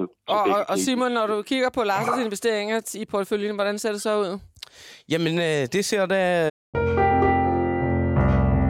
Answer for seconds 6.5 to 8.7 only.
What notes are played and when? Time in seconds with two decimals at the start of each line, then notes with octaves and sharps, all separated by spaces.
6.74 F1 A#4
6.97 G4
7.10 F2
7.22 G4
7.46 F3
7.81 F1
8.16 C2
8.52 C3